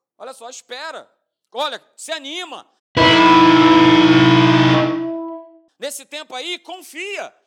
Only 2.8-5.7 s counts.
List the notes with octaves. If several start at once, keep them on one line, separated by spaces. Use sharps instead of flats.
D#4 E4 B4